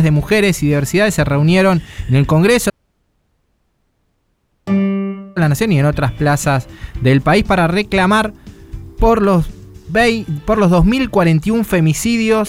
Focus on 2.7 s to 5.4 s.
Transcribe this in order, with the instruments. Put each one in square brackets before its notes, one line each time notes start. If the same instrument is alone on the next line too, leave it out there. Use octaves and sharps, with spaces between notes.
[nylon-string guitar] G3